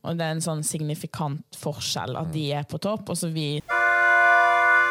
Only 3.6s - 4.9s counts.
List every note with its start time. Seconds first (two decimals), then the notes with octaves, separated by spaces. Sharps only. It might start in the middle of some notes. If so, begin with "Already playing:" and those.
3.69 F4 B4 D5 F5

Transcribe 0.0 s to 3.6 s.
Og det er en sånn signifikant forskjell at de er på topp, og så vi